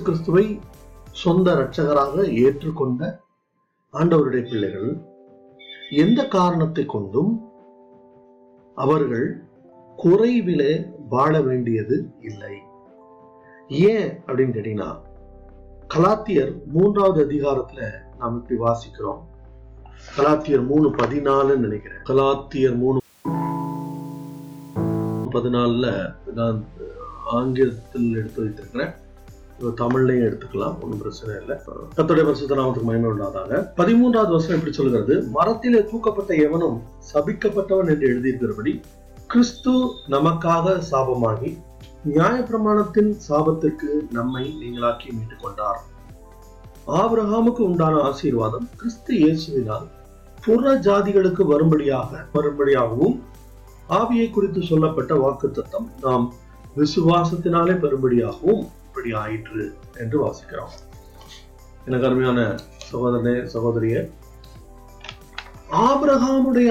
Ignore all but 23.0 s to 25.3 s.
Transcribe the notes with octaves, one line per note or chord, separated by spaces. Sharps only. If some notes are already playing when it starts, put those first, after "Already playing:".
C#3 E3 B5
A5
B5
A2 E3